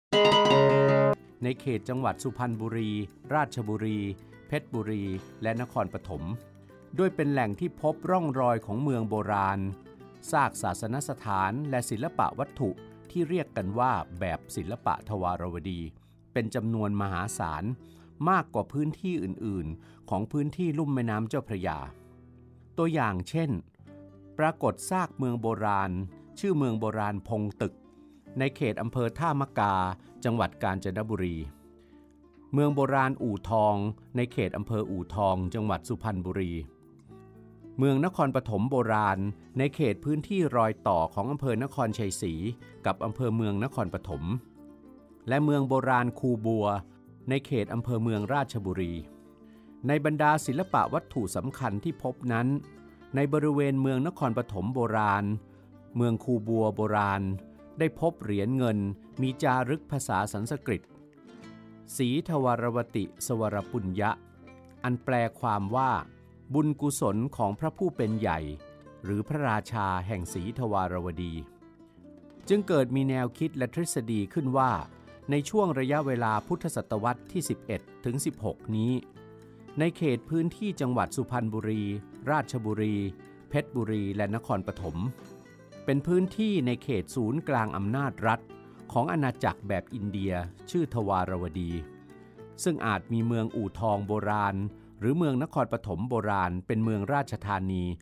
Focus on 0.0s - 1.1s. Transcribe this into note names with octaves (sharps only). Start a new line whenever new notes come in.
G#3 B5
A#5
G#3 B5
B5
C#3 A#5
C#3
G#3